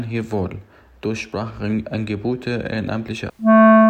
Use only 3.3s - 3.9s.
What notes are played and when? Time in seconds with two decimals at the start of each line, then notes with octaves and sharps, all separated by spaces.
3.42 A3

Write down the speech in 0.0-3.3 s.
hier wohl. Durch Sprachangebote, ehrenamtliche